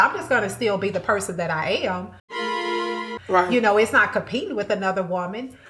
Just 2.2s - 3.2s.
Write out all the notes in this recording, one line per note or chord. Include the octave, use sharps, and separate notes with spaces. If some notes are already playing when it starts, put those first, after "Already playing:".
A3 F4 G#4 A#4 B5 C6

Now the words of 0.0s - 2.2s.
I'm just gonna still be the person that I am.